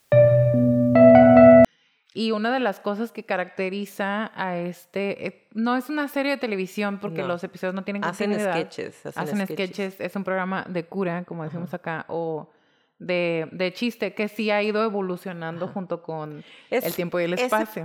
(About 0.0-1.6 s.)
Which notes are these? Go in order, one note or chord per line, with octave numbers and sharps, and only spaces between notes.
B2 D5
B3
B3 E5
F#5
B3 E5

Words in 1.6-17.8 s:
Y una de las cosas que caracteriza a este, eh, no es una serie de televisión porque los episodios no tienen hacen sketches, hacen, hacen sketches. Es un programa de cura, como decimos acá, o de, de, chiste que sí ha ido evolucionando junto con el tiempo y el espacio.